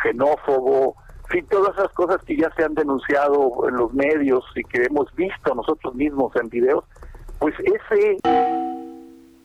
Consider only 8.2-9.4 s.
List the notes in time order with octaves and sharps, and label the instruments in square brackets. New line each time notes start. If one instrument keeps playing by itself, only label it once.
[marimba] C4 E4 A#4 F#5 G5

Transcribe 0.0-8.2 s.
xenófobo, fin, todas esas cosas que ya se han denunciado en los medios y que hemos visto nosotros mismos en videos, pues ese